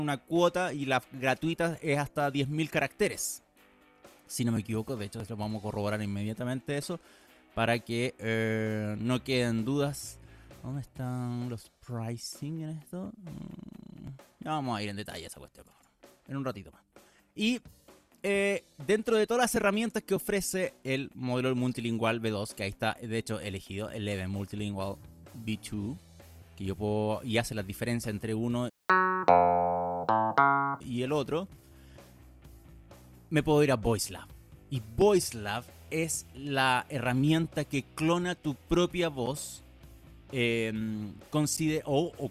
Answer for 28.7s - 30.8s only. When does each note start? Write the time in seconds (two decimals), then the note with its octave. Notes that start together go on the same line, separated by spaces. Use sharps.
28.90 F#3
29.28 F2
30.09 A2
30.38 C#3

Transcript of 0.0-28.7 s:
una cuota y la gratuita es hasta 10.000 caracteres. Si no me equivoco, de hecho, lo vamos a corroborar inmediatamente eso. Para que eh, no queden dudas ¿Dónde están los pricing en esto? Mm, ya vamos a ir en detalle a esa cuestión. En un ratito más. Y eh, dentro de todas las herramientas que ofrece el modelo multilingual B2, que ahí está de hecho elegido, el Eleven Multilingual B2, que yo puedo y hace la diferencia entre uno